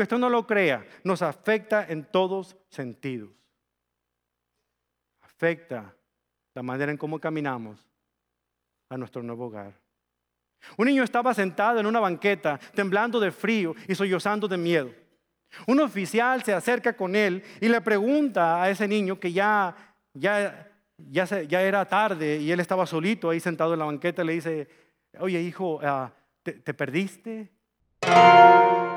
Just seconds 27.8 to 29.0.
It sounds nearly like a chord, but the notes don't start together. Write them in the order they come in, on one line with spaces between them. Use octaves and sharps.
F#3 F3 F4 A#4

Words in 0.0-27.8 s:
usted no lo crea, nos afecta en todos sentidos. Afecta la manera en cómo caminamos a nuestro nuevo hogar. Un niño estaba sentado en una banqueta, temblando de frío y sollozando de miedo. Un oficial se acerca con él y le pregunta a ese niño que ya, ya, ya, ya era tarde y él estaba solito ahí sentado en la banqueta, le dice, oye hijo, ah, ¿te, perdiste?